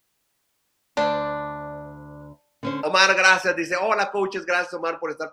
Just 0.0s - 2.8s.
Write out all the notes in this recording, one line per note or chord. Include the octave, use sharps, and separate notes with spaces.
D2 D4 C5 D5
D3 C#4 C5